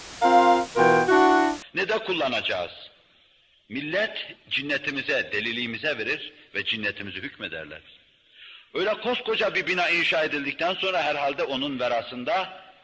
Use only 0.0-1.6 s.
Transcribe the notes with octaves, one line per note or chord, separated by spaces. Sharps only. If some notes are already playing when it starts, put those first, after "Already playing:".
C4 F4 A#4 F5
B2 E3 F4 A#4 G5
D4 E4 F#4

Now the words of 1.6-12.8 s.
Ne de kullanacağız? Millet cinnetimize, deliliğimize verir ve cinnetimizi hükmederler. Öyle koskoca bir bina inşa edildikten sonra herhalde onun verasında